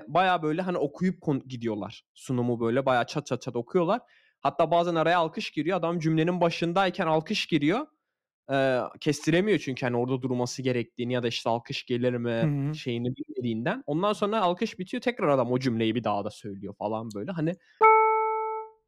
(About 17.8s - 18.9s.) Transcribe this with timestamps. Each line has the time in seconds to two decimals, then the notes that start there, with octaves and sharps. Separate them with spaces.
17.81 A4 A5 E6 C#7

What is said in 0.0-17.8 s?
baya böyle hani okuyup gidiyorlar. Sunumu böyle baya çat çat çat okuyorlar. Hatta bazen araya alkış giriyor. Adam cümlenin başındayken alkış giriyor. Ee, kestiremiyor çünkü hani orada durması gerektiğini ya da işte alkış gelir mi Hı-hı. şeyini bilmediğinden. Ondan sonra alkış bitiyor tekrar adam o cümleyi bir daha da söylüyor falan böyle. Hani